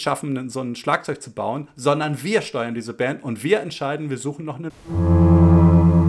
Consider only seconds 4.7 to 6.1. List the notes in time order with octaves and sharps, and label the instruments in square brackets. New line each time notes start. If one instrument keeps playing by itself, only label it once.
[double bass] F2 E3